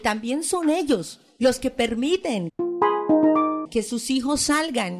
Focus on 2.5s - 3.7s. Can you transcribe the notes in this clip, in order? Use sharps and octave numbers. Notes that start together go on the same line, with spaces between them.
F4
G#4 G#5 B5 C6 D#6
D#4
D#4 A#5
D6